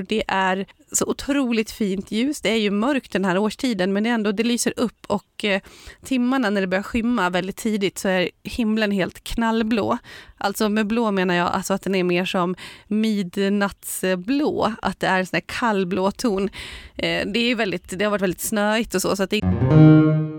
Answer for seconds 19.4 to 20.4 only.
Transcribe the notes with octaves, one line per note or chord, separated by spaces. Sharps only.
F#2
A#2
C3
D#3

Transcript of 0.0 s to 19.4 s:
Det är så otroligt fint ljus. Det är ju mörkt den här årstiden men det, ändå, det lyser upp och eh, timmarna när det börjar skymma väldigt tidigt så är himlen helt knallblå. Alltså med blå menar jag alltså att den är mer som midnattsblå, att det är en sån här kallblå ton. Eh, det, är väldigt, det har varit väldigt snöigt och så, så att det är